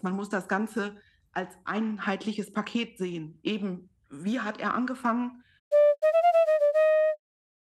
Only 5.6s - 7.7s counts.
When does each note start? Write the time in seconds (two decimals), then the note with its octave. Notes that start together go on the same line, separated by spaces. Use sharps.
5.72 D5
6.02 D#5
6.13 E5
6.22 F5
6.33 E5
6.46 D#5
6.60 D5
6.74 D#5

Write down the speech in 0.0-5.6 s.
Man muss das Ganze als einheitliches Paket sehen. Eben, wie hat er angefangen?